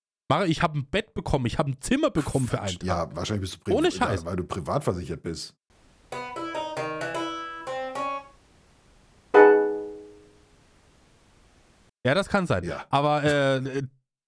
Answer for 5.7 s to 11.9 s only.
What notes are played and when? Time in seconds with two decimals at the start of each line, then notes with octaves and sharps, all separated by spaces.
6.12 B3
6.36 E4
6.55 D#4
6.77 D#3
7.01 E3
7.14 E4
7.67 C4
7.95 C#4
9.34 D#4 G#4 B4 D#5 F#5 A5